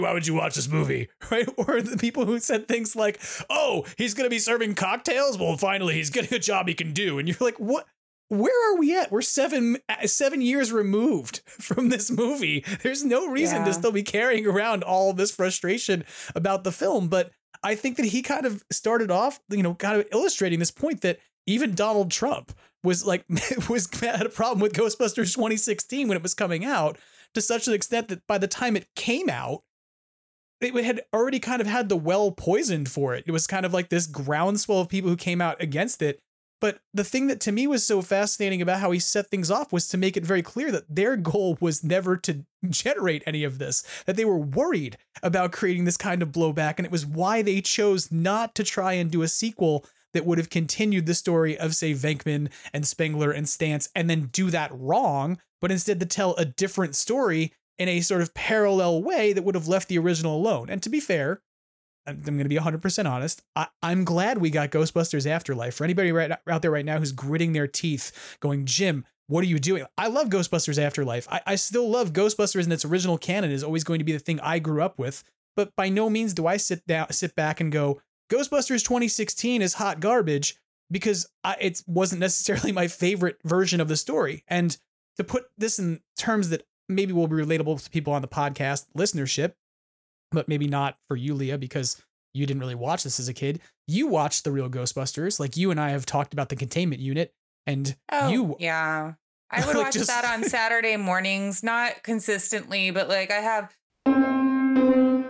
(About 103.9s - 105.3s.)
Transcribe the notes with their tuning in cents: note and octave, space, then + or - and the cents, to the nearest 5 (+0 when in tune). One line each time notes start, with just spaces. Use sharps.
C4 +20
C4 -25